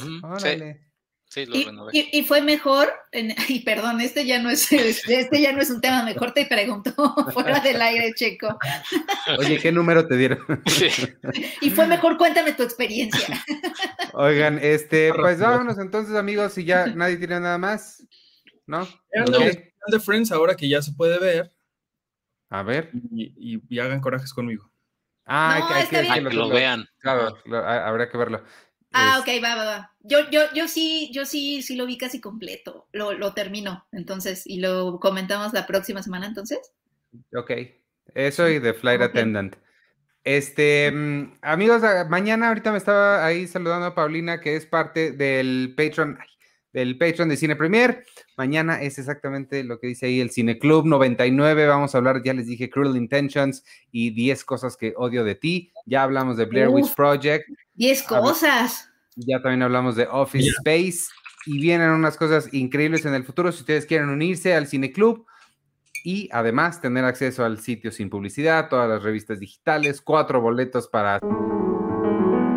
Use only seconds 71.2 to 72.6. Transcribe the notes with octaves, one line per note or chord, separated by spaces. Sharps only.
G#3
A2 A3
G#3
F#3
A3
A2 A3
G#3
F#3 A3
B3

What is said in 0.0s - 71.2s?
sí. lo y, renové. Y, fue mejor, y perdón, este ya no es este, este, ya no es un tema, mejor te preguntó fuera del aire, Checo. Oye, ¿qué número te dieron? y fue mejor, cuéntame tu experiencia. Oigan, este, pues vámonos entonces, amigos, si ya nadie tiene nada más, ¿no? de Friends ahora que ya se puede ver. A ver. Y, hagan corajes conmigo. Ah, hay, que, lo, vean. Claro, habrá que verlo. Ah, ok, va, va, va. Yo, yo, yo sí, yo sí, sí lo vi casi completo. Lo, lo termino, entonces, y lo comentamos la próxima semana, entonces. Ok. Eso y The Flight Attendant. Este, mm, amigos, ah, mañana ahorita me estaba ahí saludando a Paulina, que es parte del Patreon del Patreon de Cine Premier. Mañana es exactamente lo que dice ahí el Cine Club 99. Vamos a hablar, ya les dije, Cruel Intentions y 10 cosas que odio de ti. Ya hablamos de Blair Witch Project. 10 cosas. Ya también hablamos de Office Space y vienen unas cosas increíbles en el futuro si ustedes quieren unirse al Cine Club y además tener acceso al sitio sin publicidad, todas las revistas digitales, cuatro boletos para